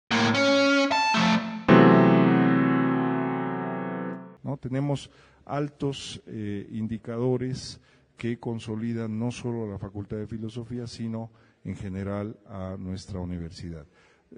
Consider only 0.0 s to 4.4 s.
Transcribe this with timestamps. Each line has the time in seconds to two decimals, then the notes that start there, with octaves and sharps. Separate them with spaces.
0.11 A2 A#3
0.35 C#4
0.92 A5
1.14 F3 A3
1.68 C3 E3 F#3 A3 B3 C4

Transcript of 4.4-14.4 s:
¿no? Tenemos altos indicadores que consolidan no solo a la Facultad de Filosofía, sino en general a nuestra universidad.